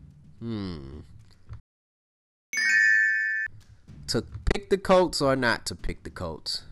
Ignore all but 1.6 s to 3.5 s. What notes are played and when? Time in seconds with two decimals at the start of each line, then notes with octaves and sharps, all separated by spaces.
2.53 C#7
2.57 A6
2.61 A#6
2.65 G6
2.69 D#7